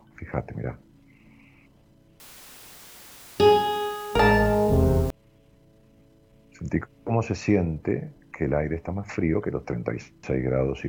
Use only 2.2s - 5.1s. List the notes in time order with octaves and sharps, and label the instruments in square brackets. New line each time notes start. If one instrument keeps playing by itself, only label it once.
[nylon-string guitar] G#4
[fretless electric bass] A1 [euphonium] G#3 [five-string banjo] A#4 A5
[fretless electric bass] F1 B1 E2 [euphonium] C3